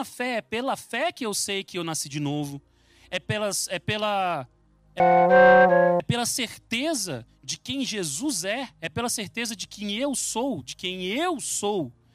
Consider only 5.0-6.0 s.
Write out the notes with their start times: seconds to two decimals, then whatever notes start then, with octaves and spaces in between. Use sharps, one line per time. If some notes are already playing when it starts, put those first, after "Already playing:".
Already playing: F3 F#5
5.29 F#3 C5
5.68 F3 C#5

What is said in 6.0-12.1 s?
pela certeza de quem Jesus é, é pela certeza de quem eu sou, de quem eu sou